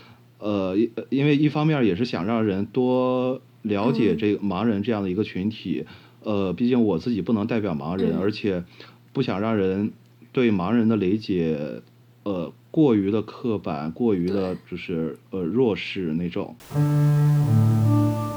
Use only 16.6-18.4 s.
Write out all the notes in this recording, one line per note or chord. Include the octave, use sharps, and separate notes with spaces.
D3
A2
D4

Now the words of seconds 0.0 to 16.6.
呃，因因为一方面也是想让人多了解这个盲人这样的一个群体。呃，毕竟我自己不能代表盲人，而且不想让人对盲人的理解呃过于的刻板，过于的就是呃弱势那种。